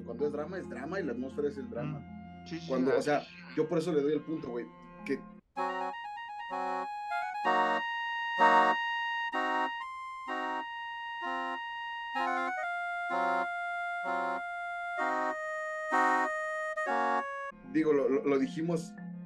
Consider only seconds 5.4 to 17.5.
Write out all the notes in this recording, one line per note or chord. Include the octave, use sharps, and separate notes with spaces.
F#3 C4 F#4 G#5
A#5
G#5
A#5
G#5
A#5
G#5
A#5
F#3 C4 F#4 G#5
F5
F#5
G#5
F#3 A#3 D#4 F#4 A#5
F#3 A#3 D#4 F#4
C4 D#4 F#4 A#5
C6
C4 D#4 F#4 A#5
C4 F4
C4 F4 G#5
F#5
F5
F#5
D#5
F5
F#3 C4 F4
F#3 C4 F4
C4 D#4 F#4 D#5
C4 D#4 F#4
D#5
A#3 C#4 F#4 C#5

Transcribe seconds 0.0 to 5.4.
Cuando es drama, es drama y la atmósfera es el drama. Mm. Sí, sí, Cuando, o sea, yo por eso le doy el punto, güey. Que